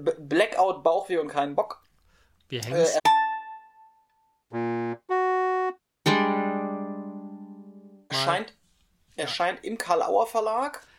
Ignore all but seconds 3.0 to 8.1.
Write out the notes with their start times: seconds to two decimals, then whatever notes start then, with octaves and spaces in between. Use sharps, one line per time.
3.05 A5
4.53 A#2
5.10 F#4
6.06 G3 G#3 D4 G4